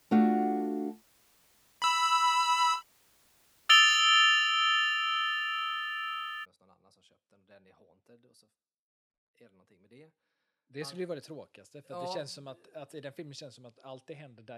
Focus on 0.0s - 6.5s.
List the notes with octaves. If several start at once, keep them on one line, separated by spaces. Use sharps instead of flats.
A3 D4 F4 F#4
B5 E6
D#6 E6 A6 D7 F7 G7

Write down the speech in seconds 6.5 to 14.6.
hos någon annan som köpt den och den är haunted och så är det någonting med det. Det skulle ju vara det tråkigaste. För att det Ja. känns som att, att i den filmen känns det som att allt det händer där